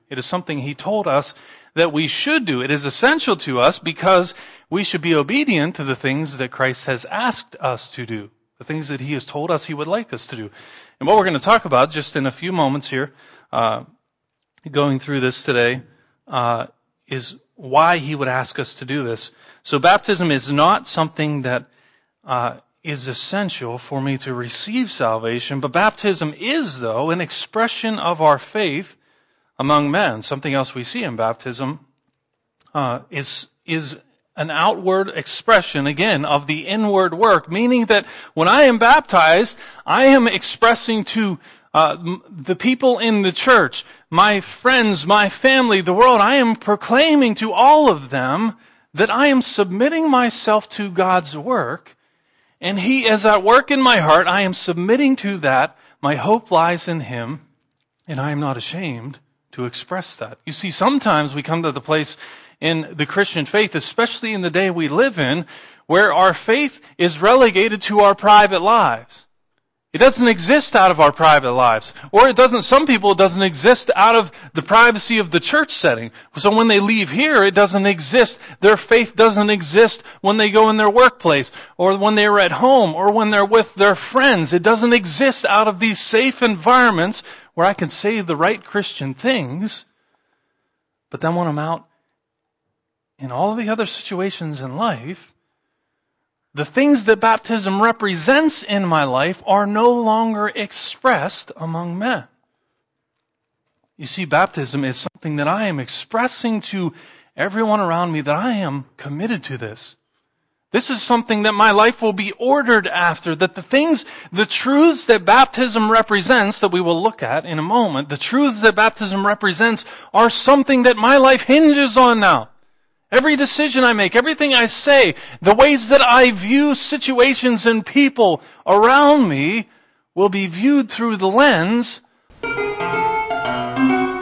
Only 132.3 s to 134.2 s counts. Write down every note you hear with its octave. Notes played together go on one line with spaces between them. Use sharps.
A#4
G#4
F3
A4
F5
B2
C4
F#4